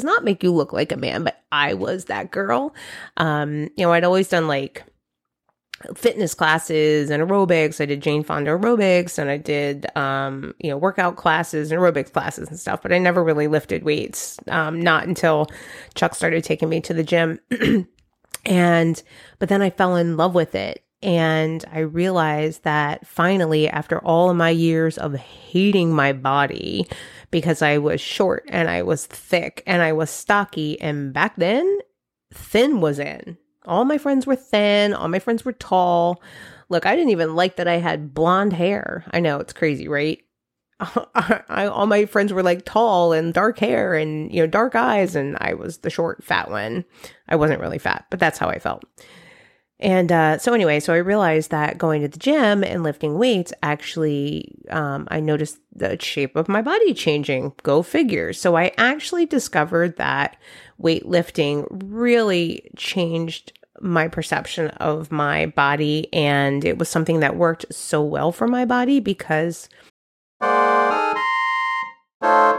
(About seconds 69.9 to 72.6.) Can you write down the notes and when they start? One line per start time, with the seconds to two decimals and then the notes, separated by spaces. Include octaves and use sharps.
70.42 G#3 A#3 C5 D5 F#5
70.90 D#4 G#4 A4 D#6 F6
71.15 A#5 C6
72.22 A3 D#4 F4 A4 C5 C#5